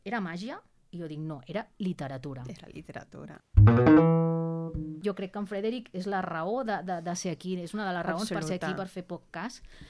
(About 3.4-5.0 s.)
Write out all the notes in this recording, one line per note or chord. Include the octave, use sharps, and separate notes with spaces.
G#2
A#2
B2
D#3
E3
D#3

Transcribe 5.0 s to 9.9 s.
Jo crec que en Frederic és la raó de, de, de ser aquí, és una de les raons per ser Absoluta. aquí, per fer podcast.